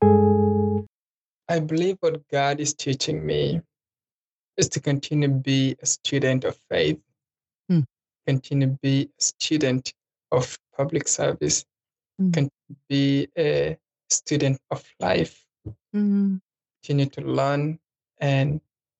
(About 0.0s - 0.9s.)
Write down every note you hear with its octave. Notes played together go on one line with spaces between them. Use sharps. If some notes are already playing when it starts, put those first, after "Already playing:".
G2 G#3 G#4 A4 G#5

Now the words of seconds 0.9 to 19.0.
I believe what God is teaching me is to continue to be a student of faith. Continue to be a student of public service, Hmm. continue to be a student of life, Mm, continue to learn and